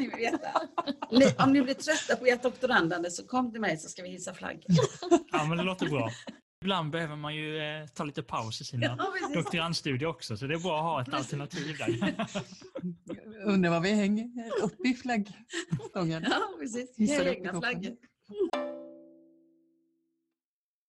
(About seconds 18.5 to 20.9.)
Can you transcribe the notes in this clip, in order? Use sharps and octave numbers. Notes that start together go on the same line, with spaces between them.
E3 C4 D5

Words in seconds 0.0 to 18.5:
ni veta. Om ni blir trötta på ert doktorandande så kom till mig så ska vi hissa flaggan. Ja men det låter bra. Ibland behöver man ju eh, ta lite paus i sina ja, doktorandstudier också, så det är bra att ha ett alternativ där. Undrar var vi hänger uppe i flaggstången. Ja, precis. Hissar egna flaggor.